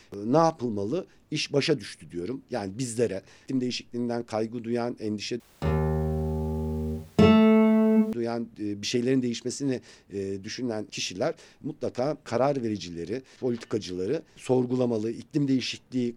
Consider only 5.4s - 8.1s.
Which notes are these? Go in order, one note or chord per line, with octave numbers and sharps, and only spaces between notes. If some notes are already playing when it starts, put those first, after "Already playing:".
D#2
A3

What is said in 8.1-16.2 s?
duyan, e, bir şeylerin değişmesini e, düşünen kişiler mutlaka karar vericileri, politikacıları sorgulamalı. İklim değişikliği